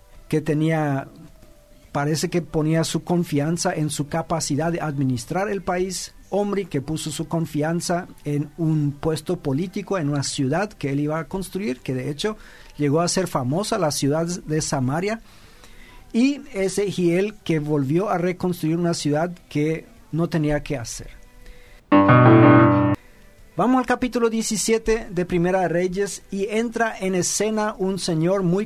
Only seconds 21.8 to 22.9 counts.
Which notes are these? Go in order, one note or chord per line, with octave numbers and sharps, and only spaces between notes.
G2
B2
A2
G2
G2